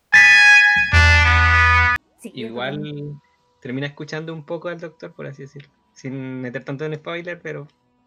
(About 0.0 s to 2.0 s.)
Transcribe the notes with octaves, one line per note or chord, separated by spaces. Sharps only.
G#5 A6 B6
E2 D4
B3